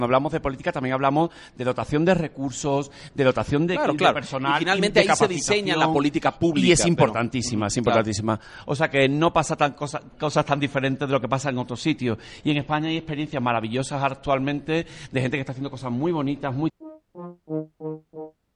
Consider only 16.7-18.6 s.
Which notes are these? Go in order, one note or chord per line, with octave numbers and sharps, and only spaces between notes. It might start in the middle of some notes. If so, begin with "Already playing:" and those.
D#4
F3
D#3
D#3
D#3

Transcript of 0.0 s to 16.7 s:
hablamos de política también hablamos de dotación de recursos, de dotación de, Claro, de claro. personal. Y finalmente de ahí se diseña la política pública, Y es pero- importantísima, es Claro. importantísima. O sea que no pasa tan cosa- cosas tan diferentes de lo que pasa en otros sitios. Y en España hay experiencias maravillosas actualmente de gente que está haciendo cosas muy bonitas, muy